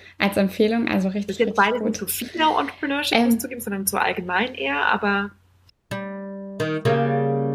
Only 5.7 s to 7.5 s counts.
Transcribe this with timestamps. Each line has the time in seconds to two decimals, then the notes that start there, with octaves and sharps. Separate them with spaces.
5.91 G3
6.60 D#3
6.85 C#3 G3 A#3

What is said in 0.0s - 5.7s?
als Empfehlung. Also richtig. Das ist jetzt beides nicht zu Female Entrepreneurship ähm, zugeben, sondern zu allgemein eher, aber